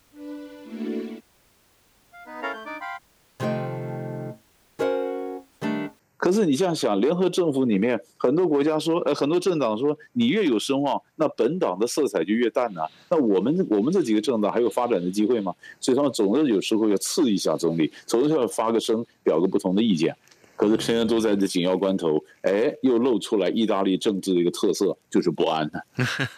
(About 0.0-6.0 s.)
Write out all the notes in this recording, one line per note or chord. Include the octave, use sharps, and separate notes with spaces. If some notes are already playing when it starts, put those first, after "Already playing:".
D4 B4
A3 A#3 D4 E4 F#4 A4
F5
B3 D#4 B4
C#4 E4 A4 A#4 F5 A#5
A3 G6
D4 D#4 D5 D6
F5 G5 B5 C6
C3 D#3 F3 A3 D#5 G5
C#4 F#4 A#4 C5 D#5 F#5
D#3 G3 A3 D4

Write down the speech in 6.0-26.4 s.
可是你这样想，联合政府里面很多国家说，呃，很多政党说，你越有声望，那本党的色彩就越淡呐。那我们我们这几个政党还有发展的机会吗？所以他们总是有时候要刺一下总理，总是要发个声，表个不同的意见。可是偏偏都在这紧要关头，哎，又露出来意大利政治的一个特色，就是不安 的。